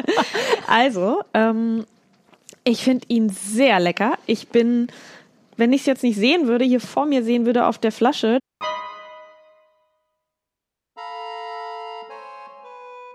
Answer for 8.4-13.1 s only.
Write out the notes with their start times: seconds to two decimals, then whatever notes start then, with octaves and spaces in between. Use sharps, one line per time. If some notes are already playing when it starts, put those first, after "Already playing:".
8.61 D#5 B5 C6 D#6
10.97 A4 F5 A#5 B5
12.10 C5 C#5 G#5
12.64 B4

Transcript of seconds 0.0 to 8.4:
Also, ähm, ich finde ihn sehr lecker. Ich bin, wenn ich es jetzt nicht sehen würde, hier vor mir sehen würde auf der Flasche,